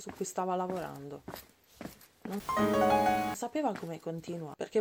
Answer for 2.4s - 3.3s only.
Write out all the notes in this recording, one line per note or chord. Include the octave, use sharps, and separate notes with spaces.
C6
A2 G#3 D#4 D#5
C#5
F#5
G#5
F#5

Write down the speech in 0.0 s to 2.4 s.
su cui stava lavorando. Non